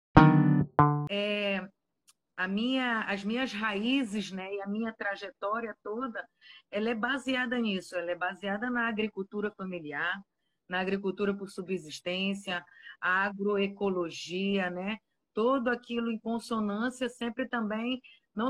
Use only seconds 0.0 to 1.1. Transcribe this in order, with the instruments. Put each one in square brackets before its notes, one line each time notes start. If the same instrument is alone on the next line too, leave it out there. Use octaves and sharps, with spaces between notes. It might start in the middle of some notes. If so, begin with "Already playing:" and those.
[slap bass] D3 F#3 B3 D4 [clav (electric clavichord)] D#3
[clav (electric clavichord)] D3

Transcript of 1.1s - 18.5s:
é, a minha, as minhas raízes, né, e a minha trajetória toda, ela é baseada nisso, ela é baseada na agricultura familiar, na agricultura por subsistência, a agroecologia, né? Todo aquilo em consonância sempre também não